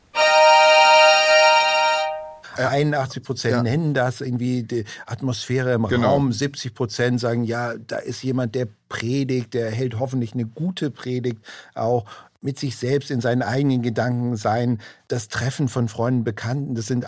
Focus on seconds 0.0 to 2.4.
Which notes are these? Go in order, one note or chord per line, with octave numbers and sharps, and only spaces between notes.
D#5 G5 A#5 F6